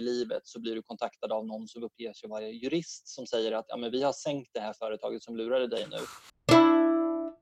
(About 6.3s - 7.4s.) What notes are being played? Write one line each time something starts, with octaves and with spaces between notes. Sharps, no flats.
D4 E4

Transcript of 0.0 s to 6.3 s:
livet så blir du kontaktad av någon som uppger sig vara jurist som säger att ja, men vi har sänkt det här företaget som lurade dig nu